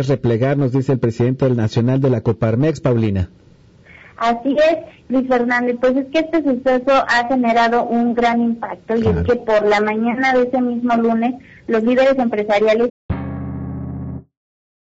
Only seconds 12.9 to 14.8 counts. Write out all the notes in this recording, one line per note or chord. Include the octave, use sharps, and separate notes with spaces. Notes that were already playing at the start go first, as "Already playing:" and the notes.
E2 C3 G3 C#4